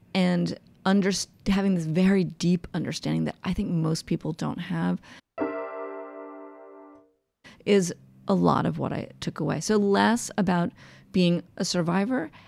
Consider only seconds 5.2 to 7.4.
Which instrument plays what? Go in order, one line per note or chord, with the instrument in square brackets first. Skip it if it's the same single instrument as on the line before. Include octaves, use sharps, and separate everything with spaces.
[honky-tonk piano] D4 G4 A#4 C5 E5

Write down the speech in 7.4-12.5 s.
is a lot of what I took away. So less about being a survivor